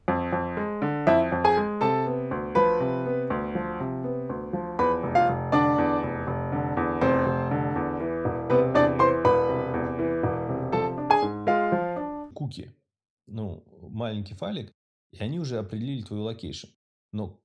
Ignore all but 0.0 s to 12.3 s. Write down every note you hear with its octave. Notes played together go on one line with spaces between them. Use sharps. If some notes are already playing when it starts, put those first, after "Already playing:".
F2
F2
G#3
D3
F2 E4 E5
F2
G#4 G#5
G#3
C3 A4 A5
B3
D2
F3 B4 B5
C3
B3
D2
F3
C3
B3
D2
F3
E2 B4 B5
F1
F4 F5
F1
D3 D4 D5
E2
F1
F1
D3
E2
F1 C4 C5
F1
D3
E2
E3
E1
C3 B3 B4
E2 D4 D5
E3 C5 C6
E1 B4 B5
C3
E2
E3
E1
C3
F3 A4 A5
D4
G#4 G#5
G#2
G#3 F4 F5
F3
D4